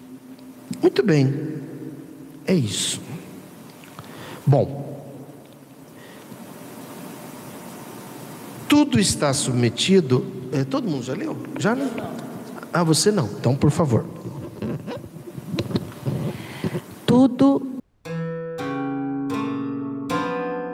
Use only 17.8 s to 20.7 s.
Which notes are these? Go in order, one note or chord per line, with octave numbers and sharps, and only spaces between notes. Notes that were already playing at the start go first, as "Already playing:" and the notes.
E3
C#3 G4
A#2 A3
F3 F#3 B3 D4 E4 F4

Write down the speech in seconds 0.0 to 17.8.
muito bem, é isso. Bom, tudo está submetido. É, todo mundo já leu? Já não? Ah, você não. Então, por favor. Tudo